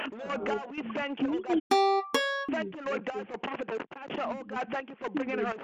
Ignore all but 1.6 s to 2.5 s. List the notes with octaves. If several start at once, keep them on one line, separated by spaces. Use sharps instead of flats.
G4
C#5